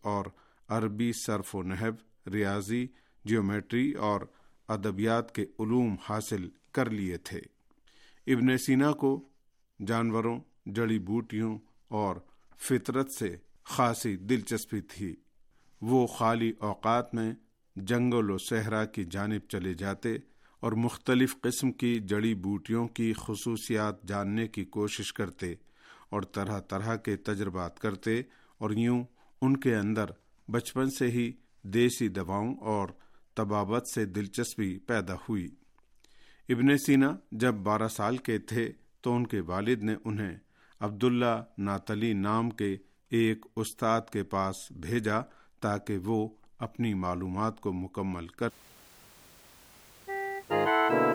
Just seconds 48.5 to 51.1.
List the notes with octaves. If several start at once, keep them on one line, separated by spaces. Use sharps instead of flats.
G4
G#2 D#3 F4 G#4 A#5 F6
E4 A4 F#5 C6
B2 D3 A#3 E4 E6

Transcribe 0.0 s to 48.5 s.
اور عربی صرف و نحب ریاضی، جیومیٹری اور ادبیات کے علوم حاصل کر لیے تھے۔ ابن سینا کو جانوروں، جڑی بوٹیوں اور فطرت سے خاصی دلچسپی تھی۔ وہ خالی اوقات میں جنگل و صحرا کی جانب چلے جاتے اور مختلف قسم کی جڑی بوٹیوں کی خصوصیات جاننے کی کوشش کرتے اور طرح طرح کے تجربات کرتے اور یوں ان کے اندر بچپن سے ہی دیسی دواؤں اور طبابت سے دلچسپی پیدا ہوئی۔ ابن سینا جب بارہ سال کے تھے تو ان کے والد نے انہیں عبداللہ ناتلی نام کے ایک استاد کے پاس بھیجا تاکہ وہ اپنی معلومات کو مکمل کر